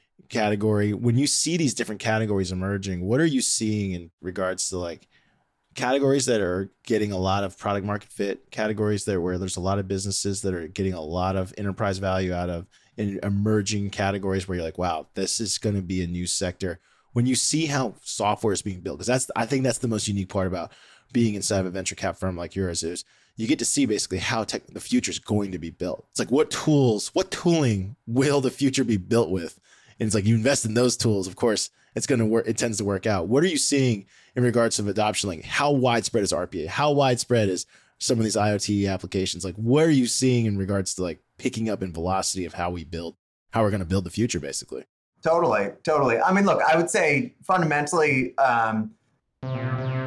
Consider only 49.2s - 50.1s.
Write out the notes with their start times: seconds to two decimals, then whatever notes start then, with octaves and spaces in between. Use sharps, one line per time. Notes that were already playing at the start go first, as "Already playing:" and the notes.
49.43 C3
49.55 A#2
49.66 C3
49.78 C3